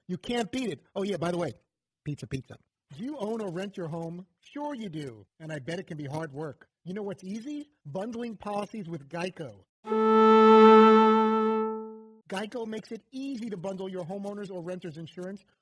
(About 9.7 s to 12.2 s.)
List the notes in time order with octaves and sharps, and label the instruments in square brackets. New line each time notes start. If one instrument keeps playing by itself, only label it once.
[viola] A3 A4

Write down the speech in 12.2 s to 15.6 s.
Geico makes it easy to bundle your homeowner's or renter's insurance